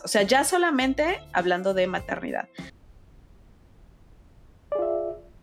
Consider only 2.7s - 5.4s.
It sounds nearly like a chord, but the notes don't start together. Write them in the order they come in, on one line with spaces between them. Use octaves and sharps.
D5 G#4 F4 E5